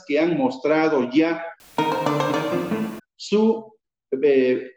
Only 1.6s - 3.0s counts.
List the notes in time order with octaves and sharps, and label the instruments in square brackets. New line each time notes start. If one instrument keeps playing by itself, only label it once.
[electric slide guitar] D#3 [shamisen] A#4
[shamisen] C5
[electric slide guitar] D3 [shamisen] D5
[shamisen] C5
[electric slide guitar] D3
[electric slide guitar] D#3 [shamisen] D5
[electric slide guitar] F2 F3
A2 A3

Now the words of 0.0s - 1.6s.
que han mostrado ya